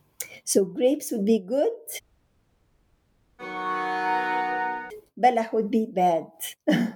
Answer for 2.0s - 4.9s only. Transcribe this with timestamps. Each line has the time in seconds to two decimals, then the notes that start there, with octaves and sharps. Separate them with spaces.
3.40 D#3 F#3 B3 C#6
4.03 F#5 A#5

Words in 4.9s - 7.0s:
balah would be bad.